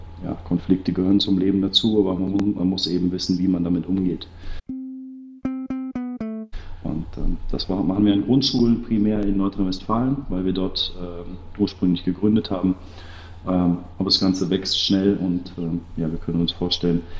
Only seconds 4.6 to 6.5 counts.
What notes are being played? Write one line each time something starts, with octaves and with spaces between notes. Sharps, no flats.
C4
C4
C4
B3
A3